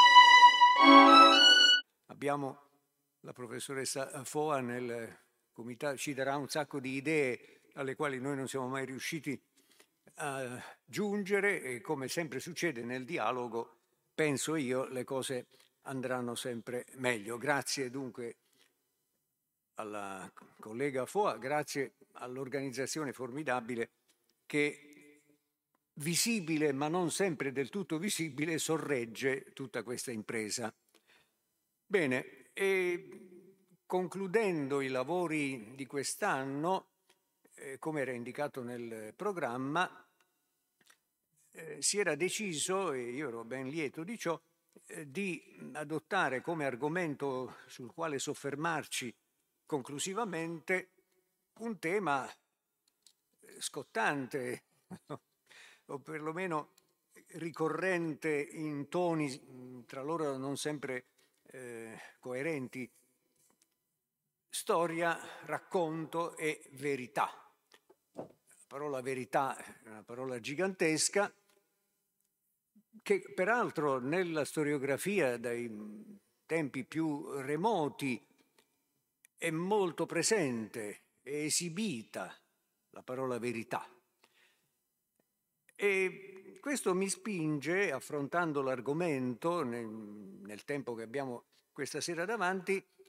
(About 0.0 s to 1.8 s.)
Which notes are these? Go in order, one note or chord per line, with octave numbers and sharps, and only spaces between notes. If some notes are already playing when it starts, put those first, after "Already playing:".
Already playing: B5
C#4 E4 G4 C#6
E6
F#6